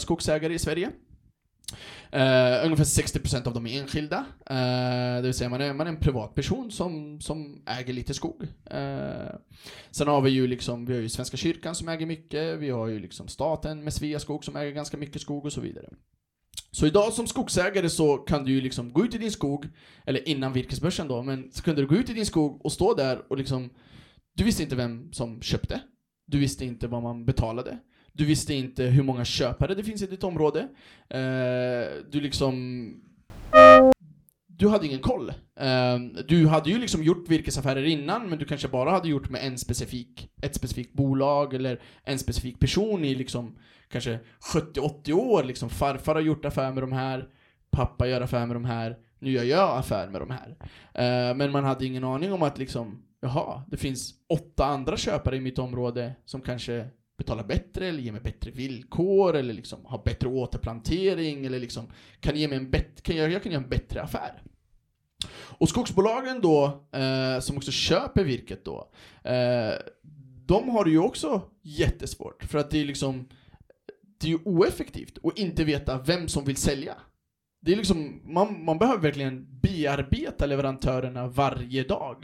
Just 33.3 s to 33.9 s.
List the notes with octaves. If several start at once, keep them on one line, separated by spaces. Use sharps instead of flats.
C4 D#5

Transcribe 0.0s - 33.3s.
skogsägare i Sverige. Uh, ungefär 60% av dem är enskilda. Uh, det vill säga man är, man är en privatperson som, som äger lite skog. Uh, sen har vi ju liksom, vi har ju Svenska kyrkan som äger mycket, vi har ju liksom staten med Sveaskog som äger ganska mycket skog och så vidare. Så idag som skogsägare så kan du ju liksom gå ut i din skog, eller innan virkesbörsen då, men så kunde du gå ut i din skog och stå där och liksom Du visste inte vem som köpte. Du visste inte vad man betalade. Du visste inte hur många köpare det finns i ditt område. Eh, du liksom